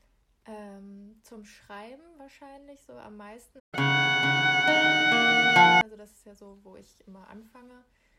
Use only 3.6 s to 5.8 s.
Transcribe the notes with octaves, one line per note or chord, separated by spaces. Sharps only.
C#3 F#5
C#3
D#4
A#3
F3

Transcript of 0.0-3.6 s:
Ähm, zum Schreiben wahrscheinlich so am meisten.